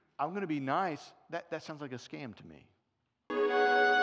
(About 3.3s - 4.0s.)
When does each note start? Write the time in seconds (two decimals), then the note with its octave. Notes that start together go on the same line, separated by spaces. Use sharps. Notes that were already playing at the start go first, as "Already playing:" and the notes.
Already playing: B3 D#4 G#4 C#5
3.50 F#5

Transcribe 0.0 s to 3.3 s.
I'm going to be nice. That, that sounds like a scam to me.